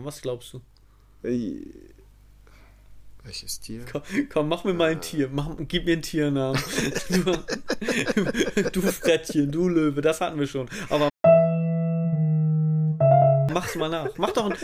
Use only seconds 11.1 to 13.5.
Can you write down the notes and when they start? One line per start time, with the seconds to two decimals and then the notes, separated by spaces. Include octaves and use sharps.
11.24 E3 E5
12.12 D#3
13.00 C#3 E5
13.11 F5
13.22 E5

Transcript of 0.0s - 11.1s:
Was glaubst du? Äh, welches Tier? Komm, komm, mach mir mal ein äh. Tier. Mach, gib mir einen Tiernamen. du, du Frettchen, du Löwe, das hatten wir schon. Aber